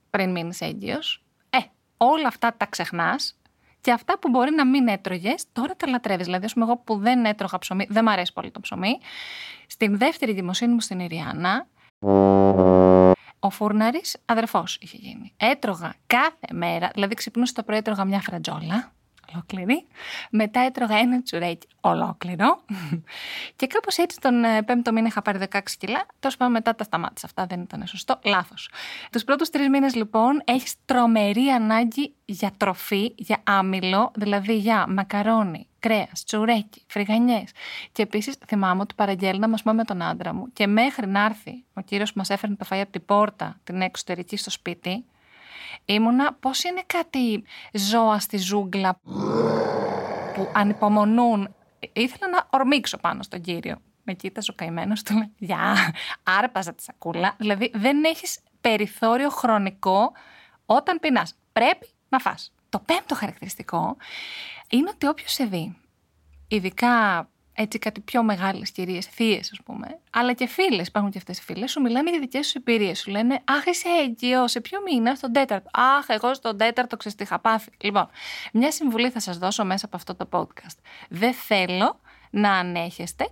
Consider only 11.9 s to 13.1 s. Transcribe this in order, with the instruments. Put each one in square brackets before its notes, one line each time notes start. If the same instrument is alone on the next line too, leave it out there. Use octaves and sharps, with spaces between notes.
[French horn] G2
F#2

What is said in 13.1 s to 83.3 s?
ο φούρναρης αδερφός είχε γίνει. Έτρωγα κάθε μέρα, δηλαδή ξυπνούσα το πρωί, έτρωγα μια φρατζόλα ολόκληρη. Μετά έτρωγα ένα τσουρέκι ολόκληρο. και κάπως έτσι τον ε, πέμπτο μήνα είχα πάρει 16 κιλά. Τόσο πάντων μετά τα σταμάτησα. Αυτά δεν ήταν σωστό. Λάθος. Τους πρώτους τρεις μήνες λοιπόν έχεις τρομερή ανάγκη για τροφή, για άμυλο, δηλαδή για μακαρόνι, κρέας, τσουρέκι, φρυγανιές. Και επίσης θυμάμαι ότι παραγγέλνα μας με τον άντρα μου και μέχρι να έρθει ο κύριος που μας έφερνε το φαΐ από την πόρτα, την εξωτερική στο σπίτι, ήμουνα πώς είναι κάτι ζώα στη ζούγκλα που ανυπομονούν. Ήθελα να ορμήξω πάνω στον κύριο. Με κοίταζε ο καημένος, του λέει «Γεια, άρπαζα τη σακούλα». Δηλαδή δεν έχεις περιθώριο χρονικό όταν πεινάς. Πρέπει να φας. Το πέμπτο χαρακτηριστικό είναι ότι όποιος σε δει, ειδικά έτσι κάτι πιο μεγάλες κυρίες, θείες, ας πούμε, αλλά και φίλες, υπάρχουν και αυτές οι φίλες, σου μιλάνε για δικές σου εμπειρίες. Σου λένε Αχ, είσαι έγκυο, σε ποιο μήνα, στον τέταρτο. Αχ, εγώ στον τέταρτο ξεστήχα πάθει. Λοιπόν, μια συμβουλή θα σας δώσω μέσα από αυτό το podcast. Δεν θέλω να ανέχεστε